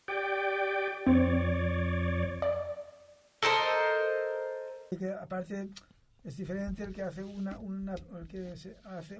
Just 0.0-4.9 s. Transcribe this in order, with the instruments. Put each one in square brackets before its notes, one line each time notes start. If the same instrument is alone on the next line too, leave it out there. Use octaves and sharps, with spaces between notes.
[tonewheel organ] G4 D5 G5
[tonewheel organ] F2 C#5 D5 [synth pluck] C4
[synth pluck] D5
[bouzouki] A4 A#4 C5 D#5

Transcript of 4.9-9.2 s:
y que aparte es diferente el que hace una, una el que hace